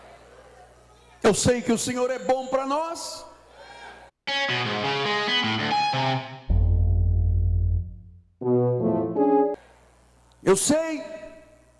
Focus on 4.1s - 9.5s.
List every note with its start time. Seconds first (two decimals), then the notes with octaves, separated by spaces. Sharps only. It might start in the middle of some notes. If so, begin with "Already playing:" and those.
4.29 C#4
4.50 B2
4.66 G#2
4.84 C#3
5.05 G#3
5.28 B3
5.44 A2
5.59 D2
5.72 G#5
5.93 C3
6.49 G1 F2
8.42 B2
8.79 E2 A2 F3 A3
9.14 C#4 D4 G#4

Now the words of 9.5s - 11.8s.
Eu sei.